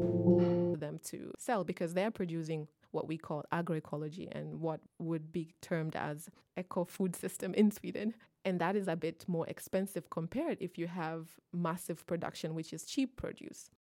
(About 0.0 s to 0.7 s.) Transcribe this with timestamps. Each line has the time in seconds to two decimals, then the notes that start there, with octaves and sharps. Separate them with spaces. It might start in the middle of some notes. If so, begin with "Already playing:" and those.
Already playing: A2 F3
0.27 F3